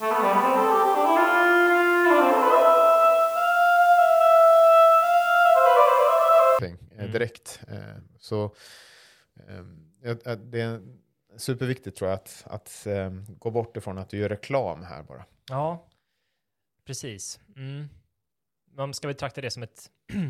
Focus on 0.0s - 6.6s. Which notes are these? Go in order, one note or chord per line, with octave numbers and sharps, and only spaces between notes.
A3
B3
G3
B3
C4
A4
G4
G4
D4
E4
F4
F4
E4
D4
C4
A4
C5
B4
E5
F5
F5
E5
E5
F5
E5
C5
B4
D5
C5
D5
E5
E5
E5
C5